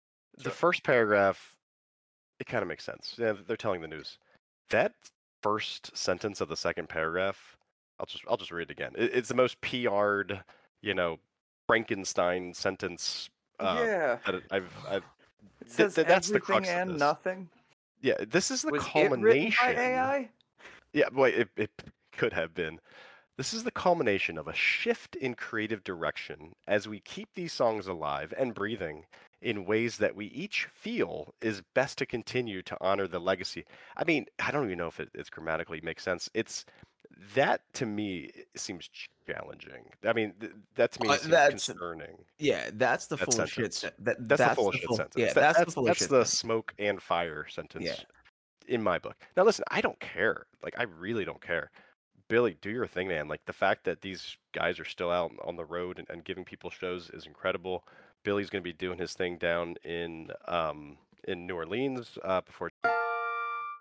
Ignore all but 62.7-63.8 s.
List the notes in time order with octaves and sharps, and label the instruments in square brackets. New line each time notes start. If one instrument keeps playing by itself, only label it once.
[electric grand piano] A#4 A5 [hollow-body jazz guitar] F5 [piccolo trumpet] D6 [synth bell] F6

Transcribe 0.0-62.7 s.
The first paragraph, it kind of makes sense. Yeah, they're telling the news. That first sentence of the second paragraph, I'll just I'll just read it again. It, it's the most PR'd, you know, Frankenstein sentence. Uh, yeah. that I've I've It says th- that's the crux and nothing. yeah. This is the Was it written by AI? Yeah, boy, it, it could have been. This is the culmination of a shift in creative direction as we keep these songs alive and breathing in ways that we each feel is best to continue to honor the legacy. I mean, I don't even know if it, it's grammatically makes sense. It's that to me seems challenging. I mean, th- that to me Uh, that's- concerning. Yeah, that's the That full of shit. sentence. That, That's, the full shit full- sentence. Yeah, That- that's, that's the full of that's shit the smoke and fire sentence Yeah. in my book. Now listen, I don't care. Like I really don't care. Billy, do your thing, man. Like the fact that these guys are still out on the road and, and giving people shows is incredible. Billy's going to be doing his thing down in um, in New Orleans uh, before